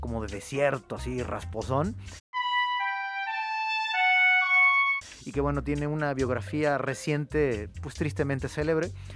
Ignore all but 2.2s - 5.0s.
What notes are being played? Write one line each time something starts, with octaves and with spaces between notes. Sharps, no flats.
B5
G5
A5
F#5
C#6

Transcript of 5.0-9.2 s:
Y que bueno, tiene una biografía reciente, pues tristemente célebre.